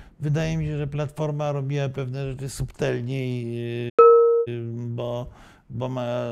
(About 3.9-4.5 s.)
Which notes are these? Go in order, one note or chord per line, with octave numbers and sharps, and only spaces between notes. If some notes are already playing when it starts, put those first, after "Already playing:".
A#4